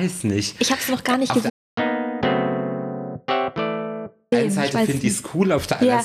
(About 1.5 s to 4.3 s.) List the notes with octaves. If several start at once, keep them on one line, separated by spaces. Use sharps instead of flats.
A#3 B3 D#4
C#3 F#3 A3 B3 C4 F#4
C4 G4 C#5 E5 F#5
E3 A3 D5